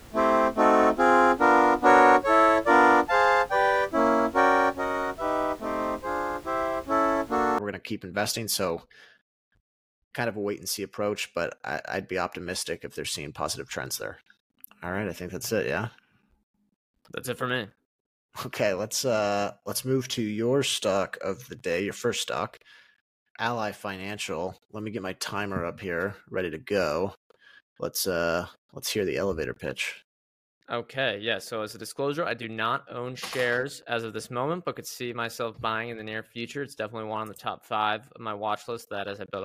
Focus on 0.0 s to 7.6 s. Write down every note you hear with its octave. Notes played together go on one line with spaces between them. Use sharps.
A3 C4 E4 G4 C5
A3 C4 D#4 F#4 A4
C4 F4 G#4
B3 D4 F4 A#4
B3 D4 F#4 A#4 C#5
E4 A4 C#5
B3 D4 F4 A#4 D5
G#4 C5 F5 A5
G4 B4 D5 G5
A#3 C#4 E4
C#4 F#4 A#4 D5 G5
C#4 F#4 A#4 D#5 F#5
D#4 G4 B4 E5
A3 C4 D#4 G4 C5
D4 F4 G#4 C5
E4 G4 C5 E5
C#4 E4 A4
A#3 D4 F#4 A4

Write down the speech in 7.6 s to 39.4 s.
We're going to keep investing. So, kind of a wait and see approach, but I, I'd be optimistic if they're seeing positive trends there. All right, I think that's it. Yeah, that's it for me. Okay, let's uh let's move to your stock of the day, your first stock, Ally Financial. Let me get my timer up here, ready to go. Let's uh let's hear the elevator pitch. Okay, yeah. So as a disclosure, I do not own shares as of this moment, but could see myself buying in the near future. It's definitely one on the top five of my watch list that as I build